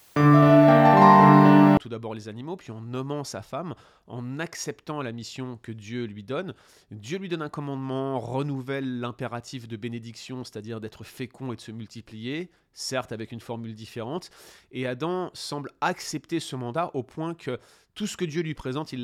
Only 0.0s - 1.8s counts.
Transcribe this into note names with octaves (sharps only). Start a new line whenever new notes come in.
D3 D6
E5
D4
E5
A#3 G5
A5
G3 C6
A#5
D3
D4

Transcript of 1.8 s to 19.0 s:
tout d'abord les animaux, puis en nommant sa femme, en acceptant la mission que Dieu lui donne. Dieu lui donne un commandement, renouvelle l'impératif de bénédiction, c'est-à-dire d'être fécond et de se multiplier, certes avec une formule différente. Et Adam semble accepter ce mandat au point que tout ce que Dieu lui présente, il